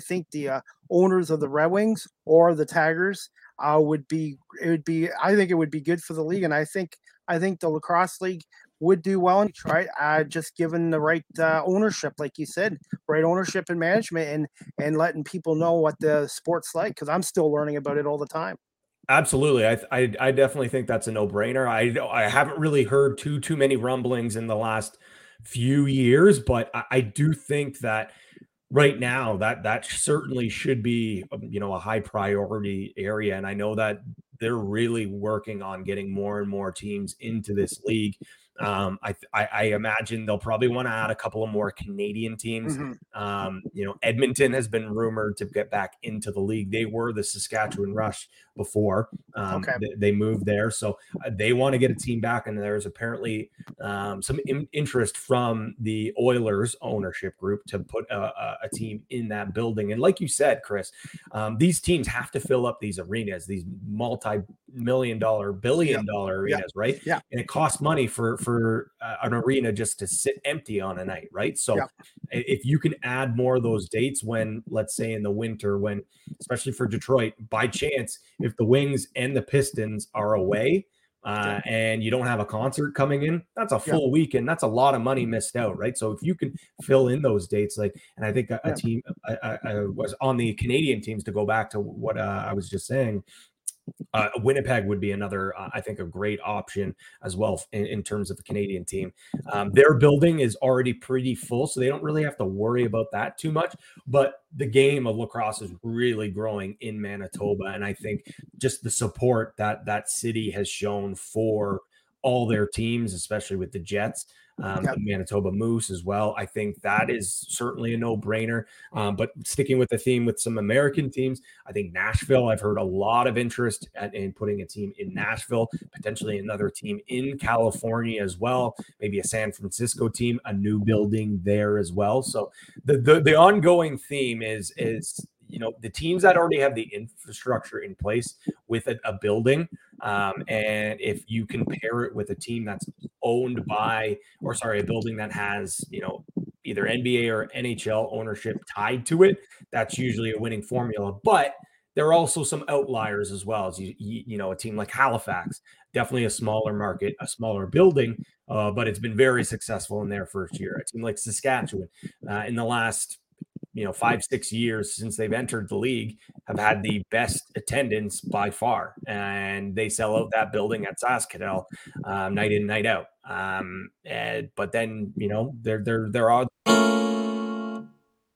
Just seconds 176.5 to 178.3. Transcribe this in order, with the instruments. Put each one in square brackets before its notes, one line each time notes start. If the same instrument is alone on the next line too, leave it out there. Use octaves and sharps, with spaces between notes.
[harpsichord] A3 A#3 C#4 E4 F4 A#4